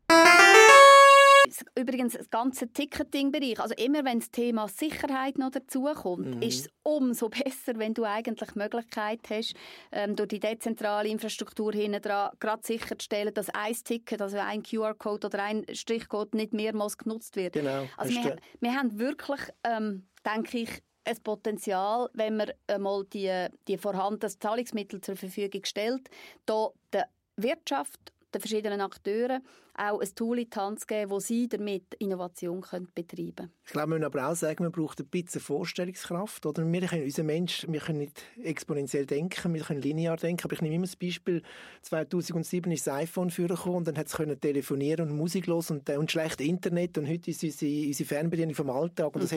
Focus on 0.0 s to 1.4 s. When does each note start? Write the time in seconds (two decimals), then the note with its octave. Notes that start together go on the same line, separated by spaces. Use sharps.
0.10 E4
0.25 F4
0.39 G4
0.54 A4
0.69 C#5